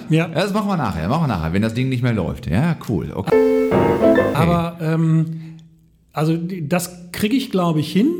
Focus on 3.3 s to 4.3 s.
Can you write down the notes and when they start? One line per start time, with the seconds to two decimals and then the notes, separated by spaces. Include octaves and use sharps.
3.32 C4 A4
3.71 G#1 C#2 F#2 D#3
4.00 A3 C4 E4
4.15 G#1 C5 A6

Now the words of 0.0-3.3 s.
Ja. Das machen wir nachher, machen wir nachher, wenn das Ding nicht mehr läuft. Ja, cool, okay.